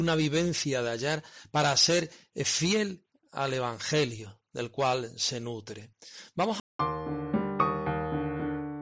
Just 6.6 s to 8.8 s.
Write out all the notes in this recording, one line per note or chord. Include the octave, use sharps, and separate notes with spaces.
D#2 C6 D6
D3
G3
D#2 C#6 D#6
D#2
D3
D3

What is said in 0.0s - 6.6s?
una vivencia de allá, para ser fiel al Evangelio del cual se nutre. Vamos